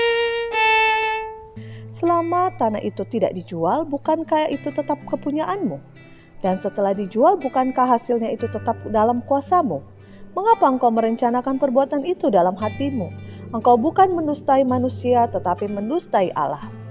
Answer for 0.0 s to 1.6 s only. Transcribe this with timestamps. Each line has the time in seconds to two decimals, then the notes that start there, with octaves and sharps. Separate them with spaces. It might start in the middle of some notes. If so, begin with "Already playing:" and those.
Already playing: A#4
0.53 A4